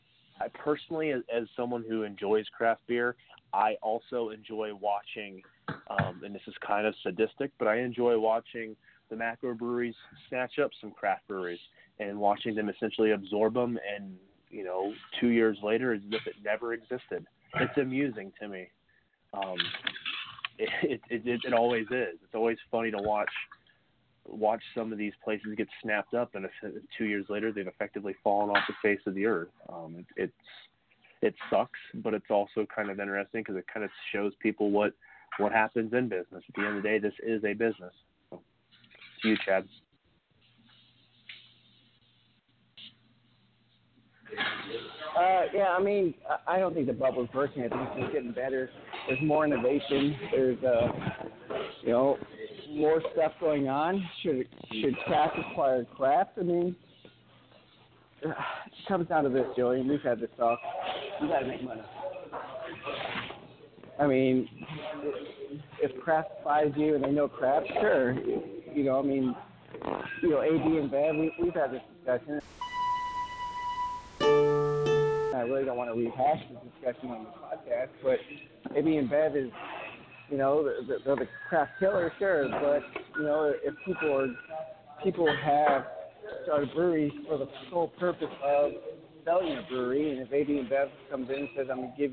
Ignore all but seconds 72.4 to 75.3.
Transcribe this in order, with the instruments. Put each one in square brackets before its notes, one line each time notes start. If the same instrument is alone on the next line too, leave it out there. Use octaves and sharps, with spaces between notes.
[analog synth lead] B5
[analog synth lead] D3 [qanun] A4 D5
[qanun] A4